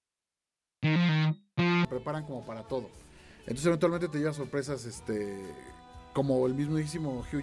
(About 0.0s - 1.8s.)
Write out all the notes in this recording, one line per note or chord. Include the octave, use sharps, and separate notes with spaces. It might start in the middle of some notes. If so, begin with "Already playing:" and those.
D#3
F3
D#3
F3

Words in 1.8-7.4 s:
preparan como para todo. Entonces eventualmente te lleva sorpresas, este, como el mismísimo Hugh